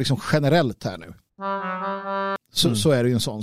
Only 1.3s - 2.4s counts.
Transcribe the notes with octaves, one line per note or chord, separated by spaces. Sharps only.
G3
F#3
G3
G3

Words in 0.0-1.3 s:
liksom generellt här nu.